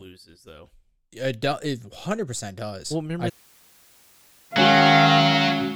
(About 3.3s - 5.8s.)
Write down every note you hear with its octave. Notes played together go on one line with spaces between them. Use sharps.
D#3 F#3 G#3 C#4 F#4 F5